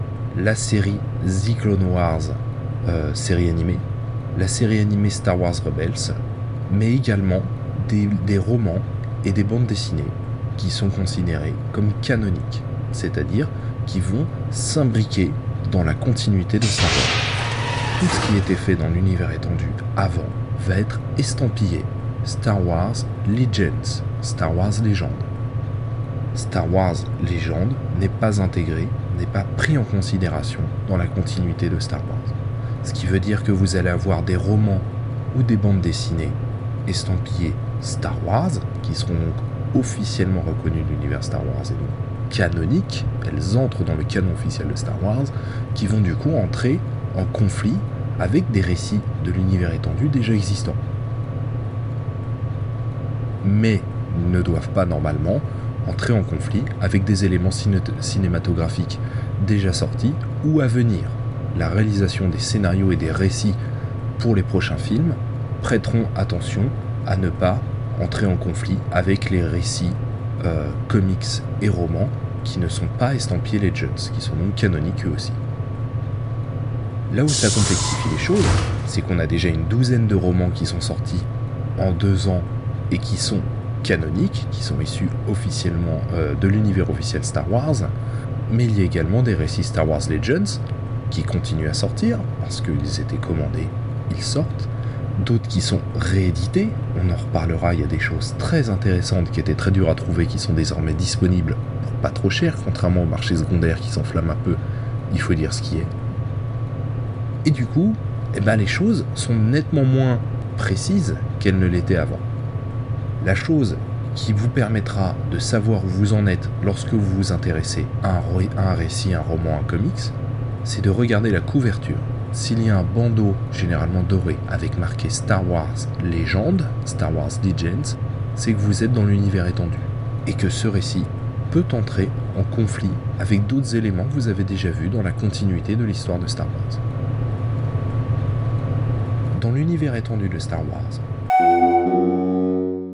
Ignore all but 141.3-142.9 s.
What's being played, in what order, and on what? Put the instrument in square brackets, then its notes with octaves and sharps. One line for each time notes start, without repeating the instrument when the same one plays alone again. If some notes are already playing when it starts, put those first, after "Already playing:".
Already playing: [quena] F#5
[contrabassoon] F2
F2
F#2